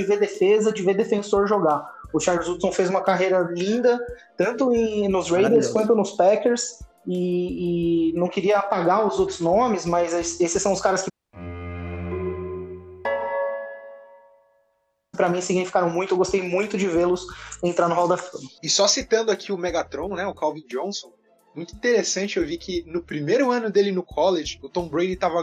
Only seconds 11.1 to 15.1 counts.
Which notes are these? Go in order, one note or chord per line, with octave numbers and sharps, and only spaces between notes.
F2
F#4
C#5 E5 A#5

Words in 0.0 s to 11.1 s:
ver defesa, de ver defensor jogar. O Charles Woodson fez uma carreira linda, tanto em, nos Raiders quanto nos Packers. E, e não queria apagar os outros nomes, mas es- esses são os caras que